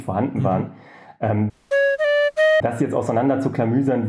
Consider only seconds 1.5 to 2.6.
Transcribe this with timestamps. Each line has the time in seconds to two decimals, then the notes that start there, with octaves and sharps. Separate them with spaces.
1.71 C#5
1.99 D#5
2.04 D5
2.37 D#5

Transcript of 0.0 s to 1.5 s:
vorhanden mhm. waren. Ähm,